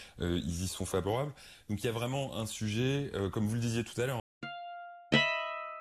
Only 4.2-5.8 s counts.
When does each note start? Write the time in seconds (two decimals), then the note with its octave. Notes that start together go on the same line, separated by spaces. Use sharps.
4.43 F5
5.12 D#5 E5 B5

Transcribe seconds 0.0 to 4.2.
euh, ils y sont favorables. Donc il y a vraiment un sujet, euh, comme vous le disiez tout à l'heure,